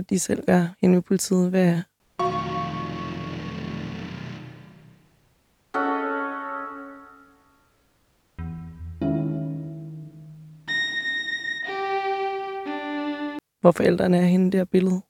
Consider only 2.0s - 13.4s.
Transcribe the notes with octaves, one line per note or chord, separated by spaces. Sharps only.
F1 B1 D#3 F#4 F5 C#6
C#4 A4 D#5 F#5
E2
D#3 G#3 C#4 E4
A#6
A#6
G4
D4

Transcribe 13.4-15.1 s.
hvor forældrene er henne i her billede.